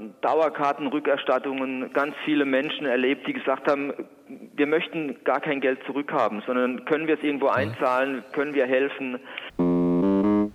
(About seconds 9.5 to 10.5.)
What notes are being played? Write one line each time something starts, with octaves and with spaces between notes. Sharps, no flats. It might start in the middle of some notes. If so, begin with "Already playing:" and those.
F2
G2
G#2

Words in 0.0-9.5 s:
Dauerkartenrückerstattungen, ganz viele Menschen erlebt, die gesagt haben, wir möchten gar kein Geld zurückhaben, sondern können wir es irgendwo einzahlen, können wir helfen,